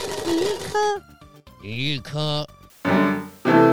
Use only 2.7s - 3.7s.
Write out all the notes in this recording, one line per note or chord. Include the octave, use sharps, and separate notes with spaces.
F#2 D3 G3 D4
C3 E3 A3 E4 A4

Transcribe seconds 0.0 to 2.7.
你一颗，你一颗，